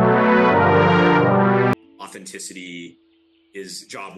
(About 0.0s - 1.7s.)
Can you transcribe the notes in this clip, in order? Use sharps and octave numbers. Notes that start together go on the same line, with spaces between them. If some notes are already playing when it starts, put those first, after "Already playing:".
Already playing: B2 F#3 A3
B4
G2 D3 F3 A#4
B2 G3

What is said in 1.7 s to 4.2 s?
authenticity is job